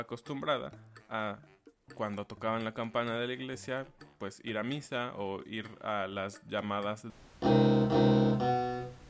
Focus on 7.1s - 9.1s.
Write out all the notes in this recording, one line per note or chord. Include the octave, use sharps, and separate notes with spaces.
C#2 C3 D#3
C#2 C3 D#3
B2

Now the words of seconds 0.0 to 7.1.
acostumbrada a cuando tocaban la campana de la iglesia, pues ir a misa o ir a las llamadas